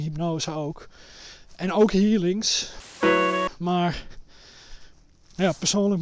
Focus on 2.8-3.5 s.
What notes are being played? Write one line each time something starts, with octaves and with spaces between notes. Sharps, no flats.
F#3 E4 B4 C#5
C#5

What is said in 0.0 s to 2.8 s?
hypnose ook. En ook healings.